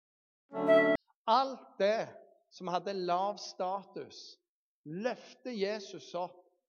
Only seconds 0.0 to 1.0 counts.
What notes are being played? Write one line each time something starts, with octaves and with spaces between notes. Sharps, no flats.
D3 F#3 A3 C#4
E5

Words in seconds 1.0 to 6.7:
Alt det som hadde lav status, løfter Jesus opp,